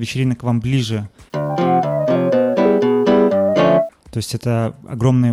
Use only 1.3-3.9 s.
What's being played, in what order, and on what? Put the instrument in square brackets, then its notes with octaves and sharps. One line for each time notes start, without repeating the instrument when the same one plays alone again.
[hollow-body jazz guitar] D2
[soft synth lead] G5
[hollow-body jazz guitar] C3 F3
[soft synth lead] F#5
[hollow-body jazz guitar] D2 [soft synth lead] E5
[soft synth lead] D#5
[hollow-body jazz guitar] C3 F3
[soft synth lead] C#5
[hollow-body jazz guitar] B2 [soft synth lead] C5
[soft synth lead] C#5
[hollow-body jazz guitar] G3 B3 E4
[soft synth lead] G#4
[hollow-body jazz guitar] B2
G3 B3 E4
[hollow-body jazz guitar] G2 [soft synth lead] D5
[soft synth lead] D#5
[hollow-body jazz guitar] D3 F3 A3 C#4
[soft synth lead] E5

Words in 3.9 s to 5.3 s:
То есть это огромные